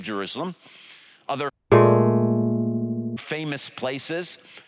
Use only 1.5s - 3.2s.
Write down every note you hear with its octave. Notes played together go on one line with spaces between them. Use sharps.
A#2 G#3 A3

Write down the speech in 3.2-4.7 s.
famous places.